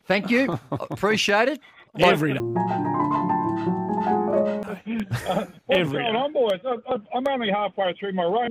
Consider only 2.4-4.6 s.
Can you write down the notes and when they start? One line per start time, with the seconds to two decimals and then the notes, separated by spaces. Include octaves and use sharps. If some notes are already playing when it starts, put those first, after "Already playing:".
Already playing: A#2
2.55 F#3 G#5 A#5
2.70 G5 A5
2.78 D3
2.85 G#5 A#5
2.94 C6
2.99 D3 A5 B5
3.11 C6
3.14 A5 B5
3.22 F#3
3.29 G5 A5
3.44 A2
3.66 F#3
3.89 G#3 G#5
3.97 A5
4.06 G#3 F#5 G#5
4.28 D5
4.33 G#3 C#5 D#5